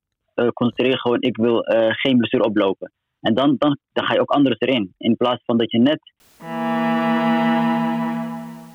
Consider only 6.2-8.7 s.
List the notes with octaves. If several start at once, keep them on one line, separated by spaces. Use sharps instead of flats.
E3 A#3